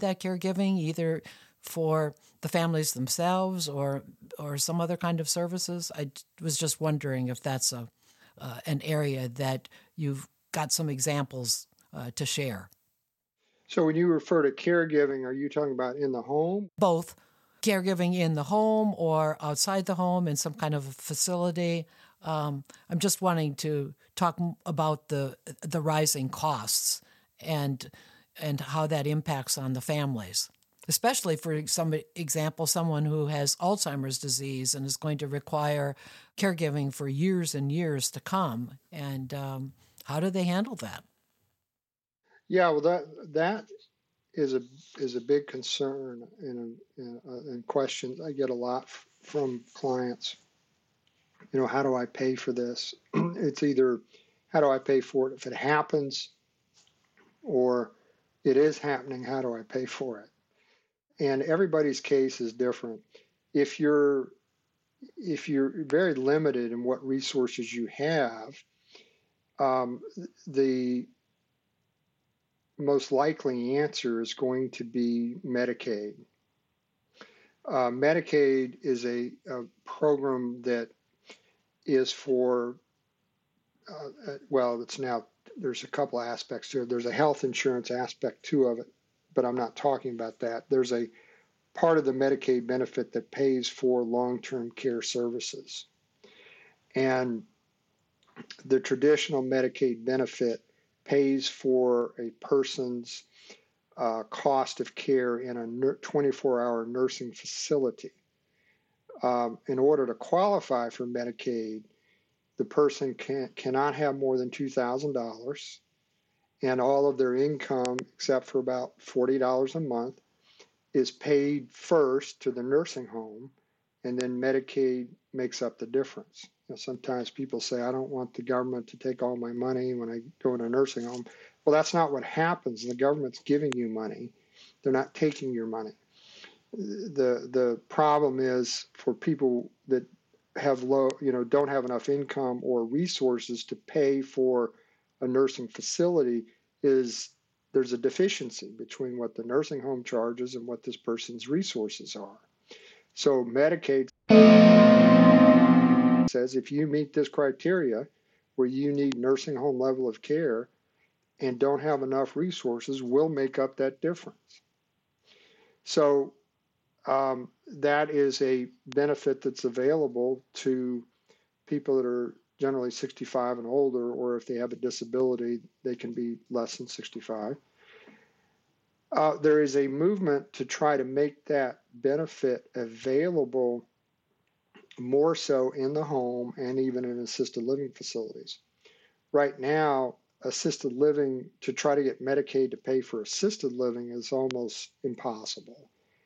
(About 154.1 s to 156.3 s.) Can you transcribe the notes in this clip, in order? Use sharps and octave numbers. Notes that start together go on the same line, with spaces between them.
F3 A3 B3 C4 D#4 D#5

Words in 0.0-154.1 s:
that caregiving, either for the families themselves or or some other kind of services. I was just wondering if that's a uh, an area that you've got some examples uh, to share. So, when you refer to caregiving, are you talking about in the home? Both caregiving in the home or outside the home in some kind of facility. Um, I'm just wanting to talk about the the rising costs and and how that impacts on the families especially for some example, someone who has Alzheimer's disease and is going to require caregiving for years and years to come. And um, how do they handle that? Yeah, well, that that is a is a big concern and and questions I get a lot from clients. You know, how do I pay for this? it's either how do I pay for it if it happens, or it is happening. How do I pay for it? And everybody's case is different. If you're if you're very limited in what resources you have, um, the most likely answer is going to be Medicaid. Uh, Medicaid is a, a, program that is for, uh, uh, well, it's now, there's a couple aspects to it. There's a health insurance aspect too of it but I'm not talking about that. There's a part of the Medicaid benefit that pays for long term care services. And the traditional Medicaid benefit pays for a person's uh, cost of care in a 24 hour nursing facility. Um, in order to qualify for Medicaid, the person can, cannot have more than $2,000 and all of their income, except for about $40 a month, is paid first to the nursing home, and then Medicaid makes up the difference. You know, sometimes people say, I don't want the government to take all my money when I go in a nursing home. Well, that's not what happens. The government's giving you money, they're not taking your money. The, the problem is for people that have low, you know, don't have enough income or resources to pay for a nursing facility is there's a deficiency between what the nursing home charges and what this person's resources are. So Medicaid